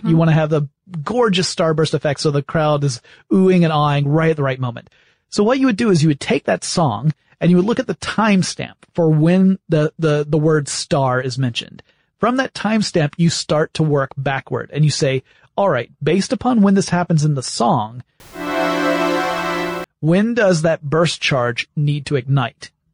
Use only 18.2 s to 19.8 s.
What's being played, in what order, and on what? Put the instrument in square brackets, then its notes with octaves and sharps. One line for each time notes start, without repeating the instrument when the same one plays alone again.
[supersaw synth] F3 D4 E4 F#4 C5 E5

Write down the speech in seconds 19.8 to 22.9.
when does that burst charge need to ignite?